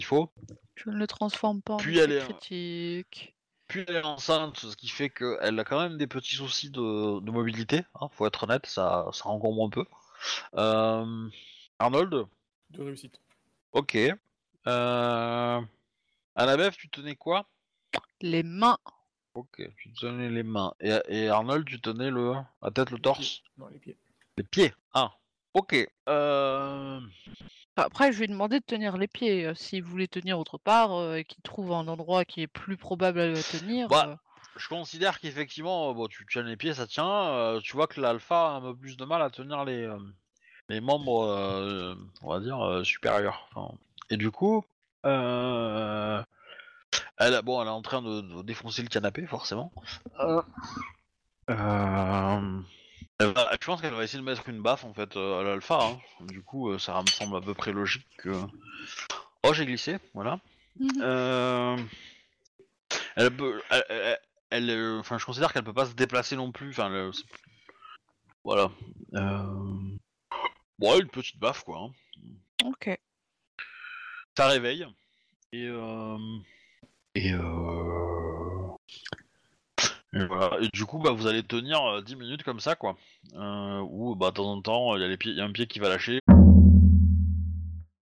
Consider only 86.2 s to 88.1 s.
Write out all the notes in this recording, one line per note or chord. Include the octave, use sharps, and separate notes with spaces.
E2 F#3 G3 A#3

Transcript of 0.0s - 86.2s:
faut. Je ne le transforme pas en Puis échec elle est- critique. Puis elle est enceinte, ce qui fait qu'elle a quand même des petits soucis de, de mobilité. Hein, faut être honnête, ça, ça encombre un peu. Euh, Arnold, De réussite. ok. Euh, Annabeth, tu tenais quoi? Les mains. Ok, tu tenais les mains. Et, et Arnold, tu tenais le, la tête, le torse? Non, les pieds. Les pieds? Ah, ok. Euh... Après, je lui ai demandé de tenir les pieds. euh, S'il voulait tenir autre part euh, et qu'il trouve un endroit qui est plus probable à le tenir. Bah, euh, Je considère qu'effectivement, euh, bon, tu tiens les pieds, ça tient. euh, tu vois que l'alpha a un peu plus de mal à tenir les, euh, les membres, euh, on va dire, euh, supérieurs. Enfin, et du coup, euh, elle, a- bon, elle est en train de, de défoncer le canapé, forcément. Euh, euh, elle va- je pense qu'elle va essayer de mettre une baffe, en fait, euh, à l'alpha. hein. Du coup, euh, ça me semble à peu près logique que... Oh, j'ai glissé, voilà. mhm. Euh... Elle peut, elle, elle- elle, euh, enfin, je considère qu'elle peut pas se déplacer non plus. Enfin, le- c'est- voilà. Euh... Bon, une petite baffe quoi. hein. Ok. Ça réveille et euh... et euh... et voilà. Et du coup, bah, vous allez tenir euh, 10 minutes comme ça, quoi. Euh, ou bah, de temps en temps, il y a les pieds, il y a un pied qui va lâcher